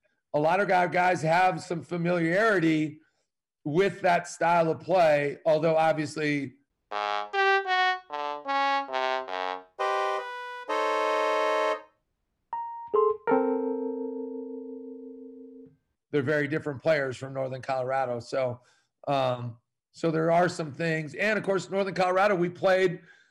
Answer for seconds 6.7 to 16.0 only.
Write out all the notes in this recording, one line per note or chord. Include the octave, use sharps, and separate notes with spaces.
G#2
G4
F#4
D3
C#4
C3
F#2
G4 B4 C5 D#5
B4
D#4 A4 C5 C#5 D#5
A#5
G#4 A4 C6
C4 A4 A#4